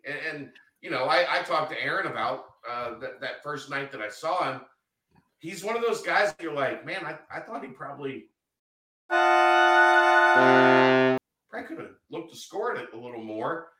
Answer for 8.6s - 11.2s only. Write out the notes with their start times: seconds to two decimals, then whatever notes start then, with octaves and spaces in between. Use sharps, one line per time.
9.11 F4 D#5 F#5 A5
10.37 C3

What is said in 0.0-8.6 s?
And, and you know, I, I talked to Aaron about uh, that that first night that I saw him. He's one of those guys you're like, man, I, I thought he probably